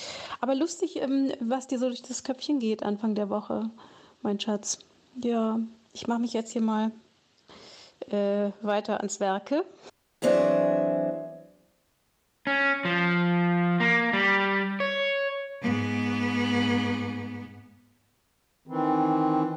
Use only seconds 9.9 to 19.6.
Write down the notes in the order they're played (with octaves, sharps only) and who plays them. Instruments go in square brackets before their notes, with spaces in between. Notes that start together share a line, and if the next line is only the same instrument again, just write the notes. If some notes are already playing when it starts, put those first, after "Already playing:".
[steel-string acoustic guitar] E3 F#3 C4 D4 E4 G#4
[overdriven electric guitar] C#4
F3
A#3
G3
C#5
[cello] G#2 B3
[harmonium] D#3 E3 C4